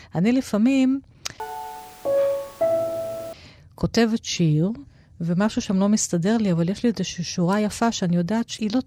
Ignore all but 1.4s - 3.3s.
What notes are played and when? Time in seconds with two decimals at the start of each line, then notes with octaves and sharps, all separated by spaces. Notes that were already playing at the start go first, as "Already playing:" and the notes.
Already playing: A4 F#5
2.05 C#5
2.61 E5